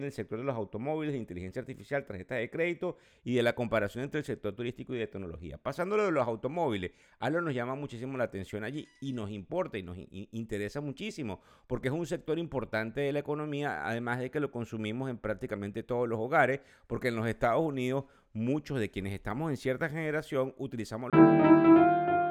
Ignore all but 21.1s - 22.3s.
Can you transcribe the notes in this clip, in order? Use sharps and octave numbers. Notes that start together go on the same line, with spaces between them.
D#2 D3 G3 E4
D#4
E4
E4
F4
F4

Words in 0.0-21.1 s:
el sector de los automóviles, de inteligencia artificial, tarjetas de crédito y de la comparación entre el sector turístico y de tecnología. Pasándolo de los automóviles, algo nos llama muchísimo la atención allí y nos importa y nos interesa muchísimo porque es un sector importante de la economía, además de que lo consumimos en prácticamente todos los hogares, porque en los Estados Unidos muchos de quienes estamos en cierta generación utilizamos